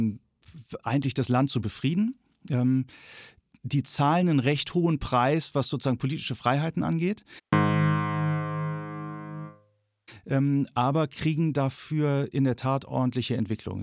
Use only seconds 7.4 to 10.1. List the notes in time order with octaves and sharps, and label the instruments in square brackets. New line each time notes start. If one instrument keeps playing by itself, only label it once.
[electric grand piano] G#2 [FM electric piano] D#3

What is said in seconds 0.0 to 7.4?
eigentlich das Land zu befrieden. Ähm, die zahlen einen recht hohen Preis, was sozusagen politische Freiheiten angeht,